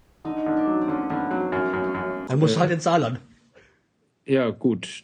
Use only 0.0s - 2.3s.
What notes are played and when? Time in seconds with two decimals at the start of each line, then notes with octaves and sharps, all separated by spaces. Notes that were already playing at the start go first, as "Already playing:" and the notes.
0.25 D3 D#4
0.46 D3
0.57 D4
0.67 F#3
0.81 C4
0.88 D3 C#4
1.10 D3 B3
1.31 F#3 C4
1.52 F#2 C#4
1.73 F#2
1.84 C#4
1.94 F#2